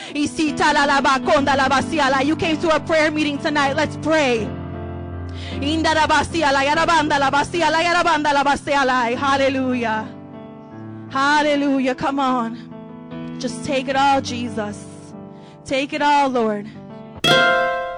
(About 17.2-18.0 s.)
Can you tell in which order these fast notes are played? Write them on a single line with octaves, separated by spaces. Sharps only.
E5 F5 C5